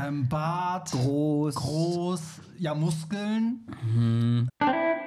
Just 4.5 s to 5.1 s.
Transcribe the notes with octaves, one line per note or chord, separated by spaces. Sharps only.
D4
C4
E4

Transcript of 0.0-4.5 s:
Ähm, Bart. groß. Groß. Ja, Muskeln. Mhm.